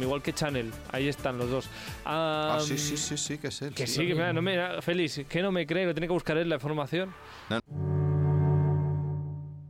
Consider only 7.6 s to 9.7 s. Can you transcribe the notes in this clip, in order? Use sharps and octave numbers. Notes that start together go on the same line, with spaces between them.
F#2 D3